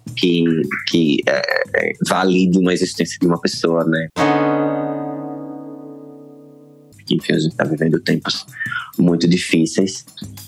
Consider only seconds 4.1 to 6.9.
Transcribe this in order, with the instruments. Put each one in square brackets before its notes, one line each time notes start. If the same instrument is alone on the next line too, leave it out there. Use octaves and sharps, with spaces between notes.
[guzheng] D3 B3 C#4 D#4 C5